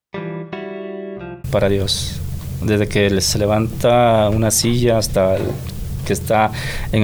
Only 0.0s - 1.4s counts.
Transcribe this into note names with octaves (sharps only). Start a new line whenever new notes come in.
E3 F3 G3
G3 E4 F#4
C2 F3